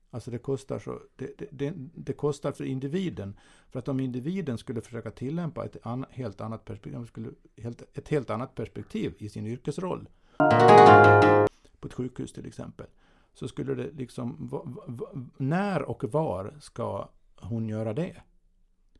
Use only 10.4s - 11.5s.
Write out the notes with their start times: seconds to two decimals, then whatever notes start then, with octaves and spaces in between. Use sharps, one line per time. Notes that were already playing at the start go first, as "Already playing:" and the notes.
Already playing: D3 D#4 F4
10.51 A#2
10.59 F#4
10.68 G#3 G#4
10.77 F#4
10.86 G#2 F4
11.04 G#2
11.22 G#2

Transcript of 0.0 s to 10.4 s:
Alltså det kostar, så, det, det, det, det kostar för individen. För att om individen skulle försöka tillämpa ett an, helt, annat perspektiv, skulle, helt, ett helt annat perspektiv i sin yrkesroll,